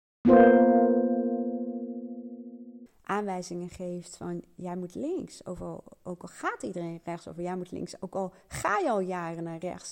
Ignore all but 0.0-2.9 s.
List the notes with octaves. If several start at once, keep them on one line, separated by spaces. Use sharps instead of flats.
A#3 B3 F4 C5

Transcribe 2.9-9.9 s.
aanwijzingen geeft van jij moet links. Ook al gaat iedereen rechts, of jij moet links. Ook al ga je al jaren naar rechts.